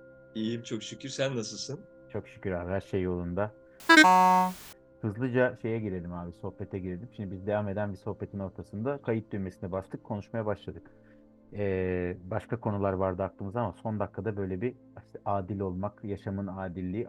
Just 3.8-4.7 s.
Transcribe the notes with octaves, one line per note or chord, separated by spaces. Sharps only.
E4
D#4
F#3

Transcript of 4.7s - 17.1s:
Hızlıca şeye girelim abi sohbete girelim. Şimdi biz devam eden bir sohbetin ortasında kayıt düğmesine bastık konuşmaya başladık. Ee, başka konular vardı aklımızda ama son dakikada böyle bir işte adil olmak, yaşamın adilliği,